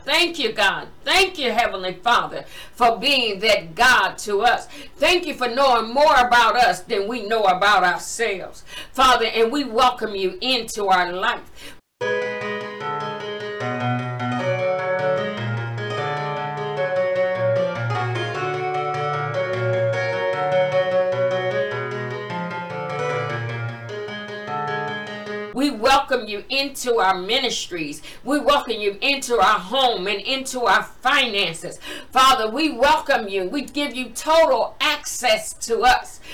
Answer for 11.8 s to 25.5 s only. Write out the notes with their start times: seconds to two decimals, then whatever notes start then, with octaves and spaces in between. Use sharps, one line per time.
12.01 G#3 B4
12.22 G#3
12.41 G#3
12.61 G#3
12.80 D3
13.00 G#3
13.20 G#3
13.40 G#3
13.60 B2 D#5
13.80 B2
13.99 B2
14.19 B2
14.32 D#5
14.39 F#3 D5
14.59 D3
14.79 F#3
14.99 D3
15.17 G#3
15.37 A#2
15.57 A#2
15.78 G#3
15.90 D#5
15.97 D3 D5
16.17 G#3
16.36 D3
16.57 G#3
16.77 F#3
16.96 F#3
17.16 F#3
17.35 A#2
17.56 F3 D5
17.75 A#2
17.90 G#4
17.95 A#2 F#4
18.15 G#3 F4
18.35 D3 F#4
18.54 D3
18.74 D3
18.94 D3
19.13 A#2
19.34 F#3
19.53 A#2
19.73 A#2
19.93 F#3 A#4
20.13 F#3
20.33 D3
20.52 F#3
20.72 F#3
20.91 F#3
21.12 B2
21.31 F#3
21.51 G#3
21.71 B2
21.91 G#3
22.10 G#3
22.30 F3
22.51 F3
22.70 D3
22.89 D3
22.99 B4
23.09 A#2 D5
23.30 A#2
23.49 A#2
23.69 A#2
23.89 G#3
24.08 G#3
24.28 G#3
24.47 D3
24.67 G#3
24.88 G#3
25.07 G#3
25.26 G#3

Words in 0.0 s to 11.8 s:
Thank you, God. Thank you, Heavenly Father, for being that God to us. Thank you for knowing more about us than we know about ourselves. Father, and we welcome you into our life.